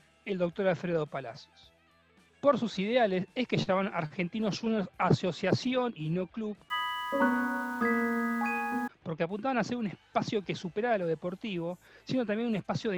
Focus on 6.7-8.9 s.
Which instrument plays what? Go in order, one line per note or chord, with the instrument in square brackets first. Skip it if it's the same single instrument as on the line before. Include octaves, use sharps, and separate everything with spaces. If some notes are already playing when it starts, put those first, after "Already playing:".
Already playing: [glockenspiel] B5 D#6 G#6 B6 F#7
[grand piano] C#4
[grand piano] B3 [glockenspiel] A#5 C#6 F#6
[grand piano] A#3 [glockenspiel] D#6 G#6 B6
[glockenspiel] G#5 C#6 G#6 D#7
[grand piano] B3